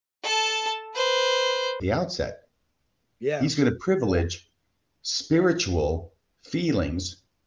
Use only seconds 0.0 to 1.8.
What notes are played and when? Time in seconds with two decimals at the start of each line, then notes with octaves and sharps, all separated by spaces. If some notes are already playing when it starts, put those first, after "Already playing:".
0.23 A4 A5
0.95 B4 C5